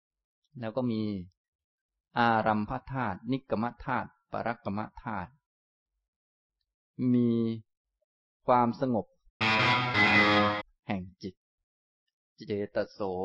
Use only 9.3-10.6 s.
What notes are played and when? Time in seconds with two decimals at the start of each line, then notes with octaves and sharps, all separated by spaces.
9.41 A2
9.59 B2
9.94 G#2
10.03 A2
10.12 G#2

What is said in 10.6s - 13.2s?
แห่งจิตเจตโส